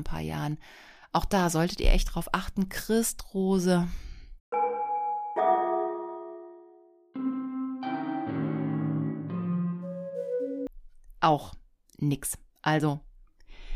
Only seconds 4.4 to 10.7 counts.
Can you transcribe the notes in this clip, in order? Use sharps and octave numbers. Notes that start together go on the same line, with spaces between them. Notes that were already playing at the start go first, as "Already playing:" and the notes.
B4 G#5
F4 G#4 E5 F#5 D6 D#6
C4
C#4 D#4 E4 G5
A2 D3 D#3 C#4 D4 F#4
F3
C#5
B4
C#4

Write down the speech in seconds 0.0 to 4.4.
paar Jahren. Auch da solltet ihr echt drauf achten. Christrose